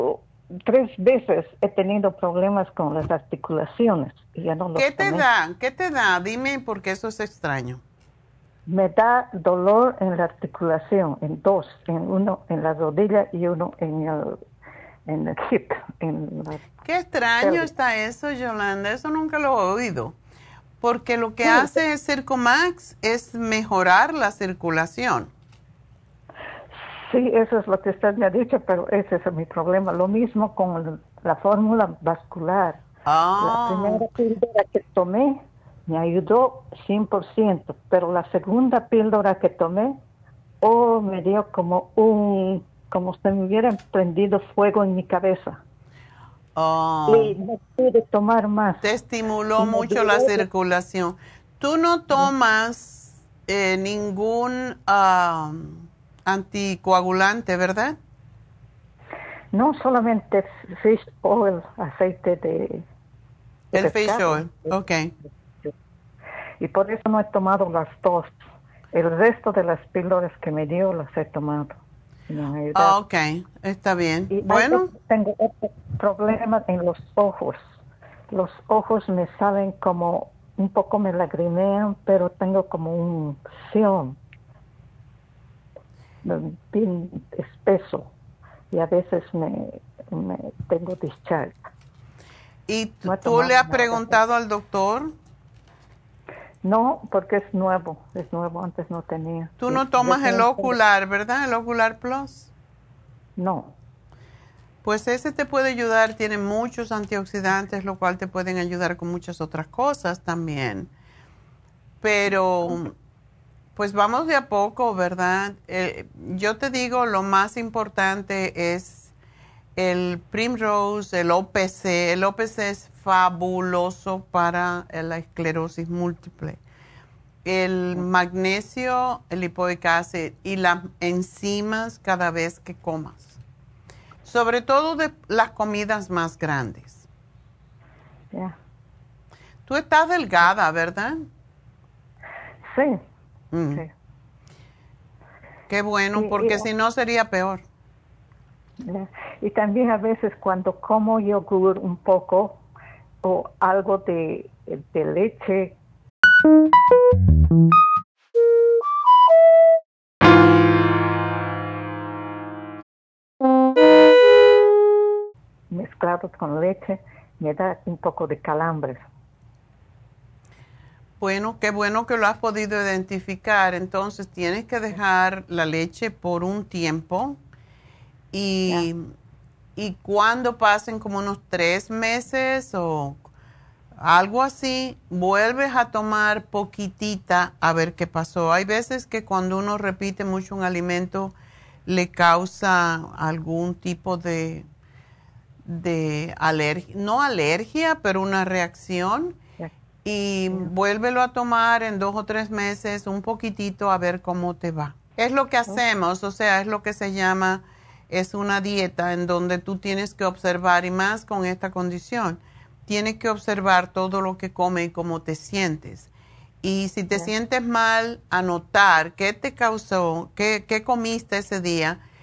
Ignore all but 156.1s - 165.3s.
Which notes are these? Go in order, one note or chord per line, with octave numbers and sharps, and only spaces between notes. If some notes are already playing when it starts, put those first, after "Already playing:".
F#6
D#4
B5
B4
F#2
D#2
E3
D#6
A#4
D6
B5
E5
G#2 E3 F4
C4
D#4 B4
G#4